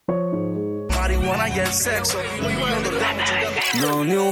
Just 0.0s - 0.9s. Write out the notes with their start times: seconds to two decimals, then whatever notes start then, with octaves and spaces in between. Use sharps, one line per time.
0.08 F3 C#5
0.32 G#2
0.56 G#3